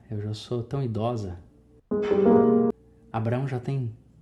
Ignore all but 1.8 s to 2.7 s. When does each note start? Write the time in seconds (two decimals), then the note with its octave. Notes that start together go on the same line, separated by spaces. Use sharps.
1.91 G#3
2.11 G3
2.25 A#3
2.30 G#3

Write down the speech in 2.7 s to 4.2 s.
Abraão já tem